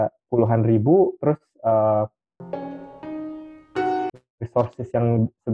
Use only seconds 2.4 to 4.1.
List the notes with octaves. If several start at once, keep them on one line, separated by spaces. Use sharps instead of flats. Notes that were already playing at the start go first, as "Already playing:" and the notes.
Already playing: C3 F3
C#4
D#4
C3 D#3 F#4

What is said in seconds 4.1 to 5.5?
resources yang